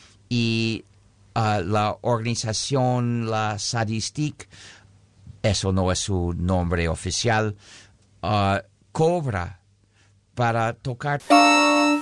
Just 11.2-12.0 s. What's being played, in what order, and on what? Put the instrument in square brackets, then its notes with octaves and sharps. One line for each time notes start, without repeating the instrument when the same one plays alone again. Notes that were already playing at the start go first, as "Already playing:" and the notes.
[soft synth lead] D4 [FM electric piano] D5 F5 C#6 [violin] A#5 E6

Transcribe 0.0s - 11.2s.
y uh, la organización, la Sadistic, eso no es su nombre oficial, uh, cobra para tocar